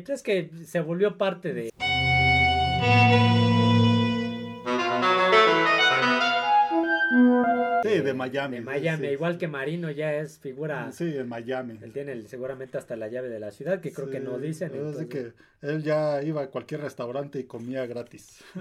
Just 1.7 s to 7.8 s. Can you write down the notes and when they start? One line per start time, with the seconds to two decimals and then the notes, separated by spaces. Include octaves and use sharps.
1.80 E2 C3 F#5
2.80 A2 F3 A#3 B3
3.11 B4
4.66 B2
4.78 F4
4.90 B2
5.01 F#3
5.17 F#3
5.32 A3
5.46 E3
5.65 D#5
5.79 F#5
5.91 C3
6.02 B3
6.20 F5
6.42 G#5
6.71 E4
6.83 G6
7.11 B3
7.44 F5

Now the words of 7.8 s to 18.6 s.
Sí, de Miami, De Miami, igual que Marino ya es figura... Sí, en Miami. Él tiene el- seguramente hasta la llave de la ciudad, que creo que no dicen. Así entonces- que él ya iba a cualquier restaurante y comía gratis.